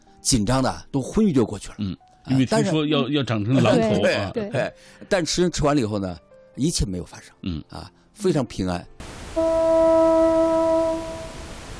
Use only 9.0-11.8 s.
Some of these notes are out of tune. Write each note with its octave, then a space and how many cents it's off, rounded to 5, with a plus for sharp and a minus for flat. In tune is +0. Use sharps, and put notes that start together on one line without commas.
E4 -20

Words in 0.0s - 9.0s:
紧张的都昏厥过去了。嗯，因为听但是说要要长成狼头啊。对对，但吃吃完了以后呢，一切没有发生嗯，啊，非常平安。